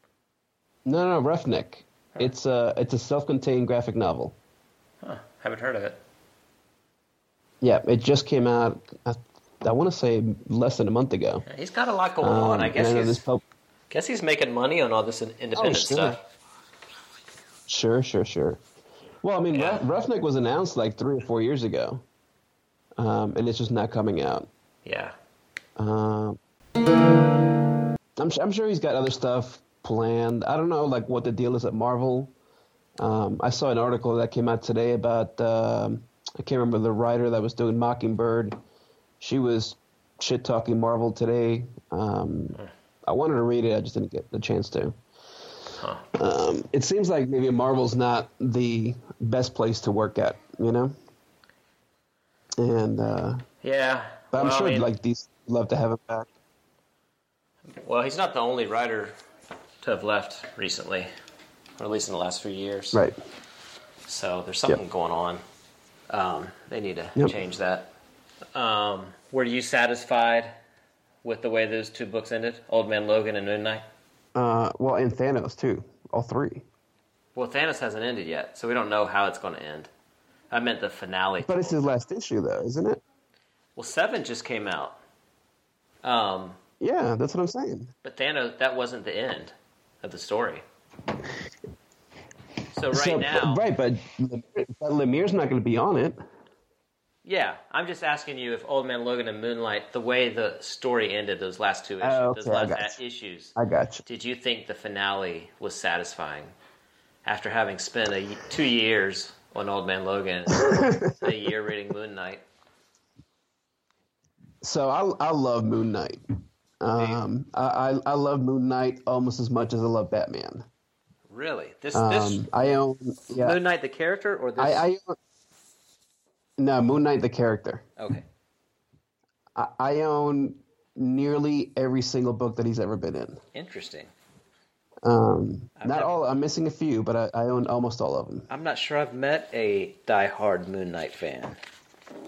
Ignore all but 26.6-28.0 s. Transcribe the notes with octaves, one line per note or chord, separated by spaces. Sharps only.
A#3
E3
D3